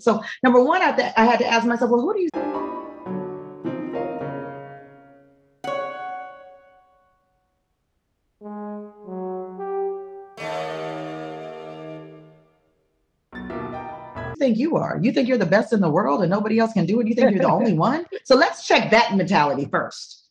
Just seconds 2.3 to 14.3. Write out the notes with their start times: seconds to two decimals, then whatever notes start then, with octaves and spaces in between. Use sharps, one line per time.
2.34 D4 E4 F4 G4 C5 G#5
2.54 D#5 B5 C#6
3.06 D3 F#3
3.64 E3 F3 C4 D#4
3.92 C4 A#4 C#5 D#5 F5
4.21 C#3
5.64 C#5 F#5
8.41 G#3
9.06 F#3
9.58 G4
10.37 D#2 A3
13.33 B1 A6
13.50 D#2 B2 A#4 E5 D6
13.72 D#5 G5 A#5
13.92 B5
14.15 E1 A1 E5 B5 G#6